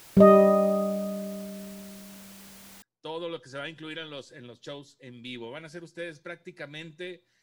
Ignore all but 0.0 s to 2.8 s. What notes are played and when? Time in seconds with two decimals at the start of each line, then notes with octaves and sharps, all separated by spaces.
0.17 G3 D#5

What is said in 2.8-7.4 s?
todo lo que se va a incluir en los, en los shows en vivo. Van a ser ustedes prácticamente,